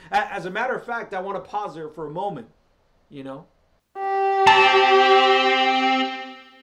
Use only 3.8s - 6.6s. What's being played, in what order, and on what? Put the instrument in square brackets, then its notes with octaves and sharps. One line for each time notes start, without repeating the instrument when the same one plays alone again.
[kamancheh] G4
[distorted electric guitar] C4 [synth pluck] A5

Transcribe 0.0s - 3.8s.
As a matter of fact, I want to pause there for a moment. You know,